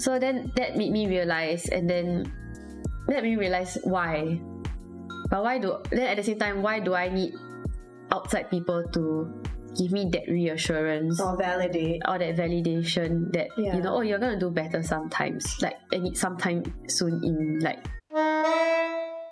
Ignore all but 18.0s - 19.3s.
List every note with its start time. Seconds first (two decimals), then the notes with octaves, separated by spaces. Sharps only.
18.13 D#4
18.43 E4